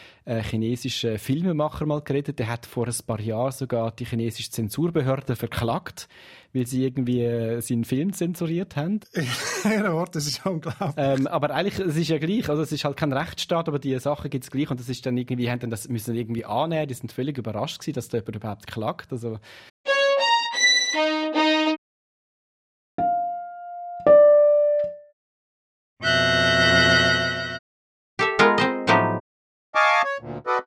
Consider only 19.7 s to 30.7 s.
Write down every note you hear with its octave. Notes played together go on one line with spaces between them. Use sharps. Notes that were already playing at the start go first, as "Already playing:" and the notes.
C#5
A#5
B6
D#4
D#4
F5
D5
F2 B2 E5 F#6 G6 A#6
G4 A4 E5
G#3 B3 F4 A#4
C4 C5 D#5
A2 F3 F#3 B3 D#4 G4
D#5 F5 G#5 A5 C#6 D6
C#5
D2 A#2
F#4 A4 B4 D5 D#5